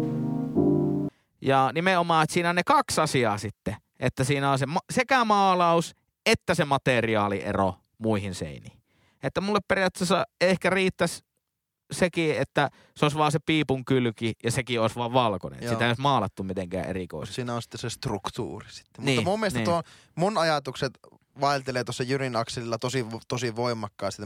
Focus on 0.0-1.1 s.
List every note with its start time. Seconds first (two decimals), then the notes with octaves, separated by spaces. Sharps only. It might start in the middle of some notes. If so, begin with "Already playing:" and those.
Already playing: C3 D#3 A#3
0.55 F2 D3 G3 D4 F4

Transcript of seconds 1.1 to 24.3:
Ja nimenomaan, että siinä on ne kaksi asiaa sitten. Että siinä on se ma- sekä maalaus että se materiaaliero muihin seiniin. Että mulle periaatteessa ehkä riittäisi sekin, että se olisi vaan se piipun kylki ja sekin olisi vaan valkoinen. Joo. Sitä ei olisi maalattu mitenkään erikoisesti. Siinä on sitten se struktuuri sitten. Niin, Mutta mun mielestä niin. tuo, mun ajatukset vaeltelee tuossa Jyrin akselilla tosi, tosi voimakkaasti.